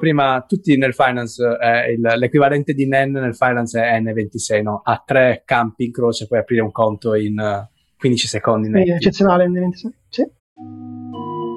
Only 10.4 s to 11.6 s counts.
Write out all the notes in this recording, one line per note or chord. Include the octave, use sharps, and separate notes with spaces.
G#2 B3
D#3 A#3 F4 B5